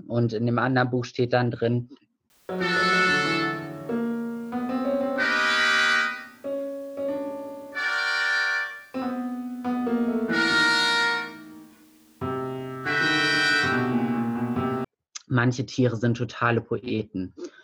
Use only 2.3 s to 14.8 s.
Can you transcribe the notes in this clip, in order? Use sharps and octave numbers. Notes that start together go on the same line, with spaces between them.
F#3
F3 D4 F#4 A4
F#3
F#3
D3
E3
A#3
B3
C4
C#4
C4
A#3 D4 D#4 G4 B4 D#5
C#4
C#4
D4
F#4 A#4 D5 G5
C4
B3
B3
A#3
A3
E3 D4 F#4 A#4
D#3
C3
D3 F#4 B4 E5 G5
D#3
D3
D3
D3
C3
B2
A#2
A#2
B2
C3